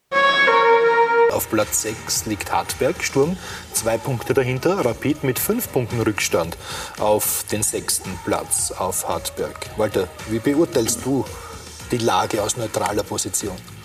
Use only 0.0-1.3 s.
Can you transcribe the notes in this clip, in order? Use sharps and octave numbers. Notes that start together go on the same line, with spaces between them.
C#5
A#4
A#4